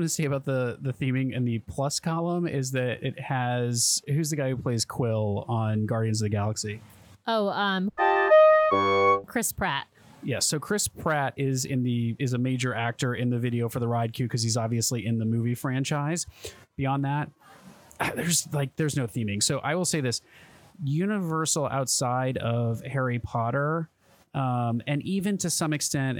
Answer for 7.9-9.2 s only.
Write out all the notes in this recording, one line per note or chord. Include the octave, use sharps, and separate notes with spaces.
F4 G4 D#5 A5
D#5
G2 C#6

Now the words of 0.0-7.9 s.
to say about the the theming in the plus column is that it has who's the guy who plays Quill on Guardians of the Galaxy? Oh, um,